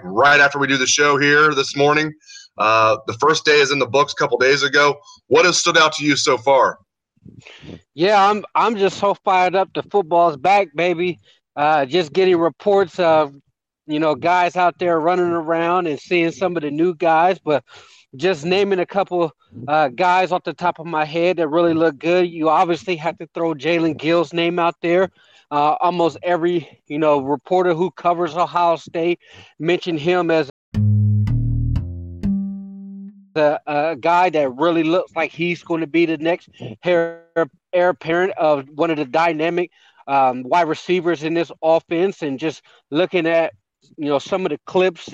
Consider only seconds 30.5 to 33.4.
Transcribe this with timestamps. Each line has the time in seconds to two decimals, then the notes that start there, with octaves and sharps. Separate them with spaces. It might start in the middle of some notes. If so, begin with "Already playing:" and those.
30.74 G#2
31.27 D#1
31.76 F2
32.23 G3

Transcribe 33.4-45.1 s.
a, a guy that really looks like he's going to be the next heir, heir apparent of one of the dynamic um, wide receivers in this offense. And just looking at you know some of the clips